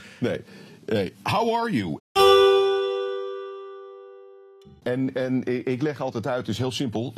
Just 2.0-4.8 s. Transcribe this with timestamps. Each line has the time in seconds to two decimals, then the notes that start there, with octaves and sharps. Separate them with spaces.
2.16 G4 B4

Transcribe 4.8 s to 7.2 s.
En, en ik leg altijd uit, het is heel simpel.